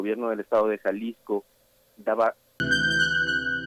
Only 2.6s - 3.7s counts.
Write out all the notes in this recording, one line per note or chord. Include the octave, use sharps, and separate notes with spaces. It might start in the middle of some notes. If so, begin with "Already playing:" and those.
Already playing: D2 C3 E3 F#6 G6
G6
G6
F#6
F#6